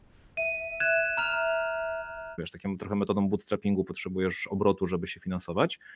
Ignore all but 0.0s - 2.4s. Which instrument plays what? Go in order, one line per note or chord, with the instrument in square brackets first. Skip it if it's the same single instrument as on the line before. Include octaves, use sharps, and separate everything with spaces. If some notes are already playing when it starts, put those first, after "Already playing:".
[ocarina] E5 [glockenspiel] D#7
[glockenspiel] F#6 G#6 E7
A#5 F6 F7